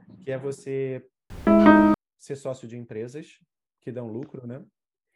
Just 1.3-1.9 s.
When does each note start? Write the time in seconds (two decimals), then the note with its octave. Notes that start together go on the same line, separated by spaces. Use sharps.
1.47 G#3 E4
1.66 D#4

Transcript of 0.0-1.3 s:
que é você